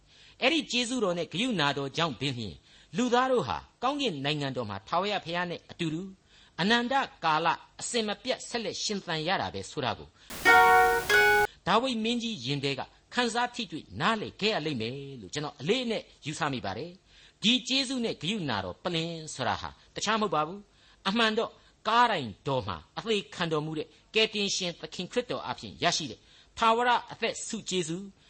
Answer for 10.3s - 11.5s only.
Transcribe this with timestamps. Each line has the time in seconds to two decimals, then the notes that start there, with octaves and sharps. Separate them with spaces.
10.45 F#4 A#4 F#5
11.10 G#4 F#5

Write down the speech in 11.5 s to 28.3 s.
ဒါဝိမင်းကြီးယင်တဲကခန်းစားထိတွေ့နားလေခဲ့ရလိမ့်မယ်လို့ကျွန်တော်အလေးနဲ့ယူဆမိပါတယ်ဒီကျေးဇူးနဲ့ဂရုဏာတော်ပလင်ဆိုတာဟာတခြားမဟုတ်ပါဘူးအမှန်တော့ကားတိုင်းတော်မှာအသေးခံတော်မူတဲ့ကယ်တင်ရှင်သခင်ခရစ်တော်အဖင်ရရှိတဲ့ထာဝရအသက်ဆုကျေးဇူး